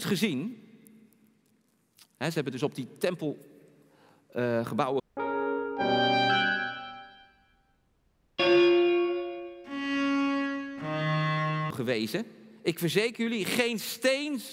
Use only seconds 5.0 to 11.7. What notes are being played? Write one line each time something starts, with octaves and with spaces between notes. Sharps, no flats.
C#4 G#4 A#4
B2 G3 C#4 G5
E6 F#6 G#6
F4 C#5
C#4
D#3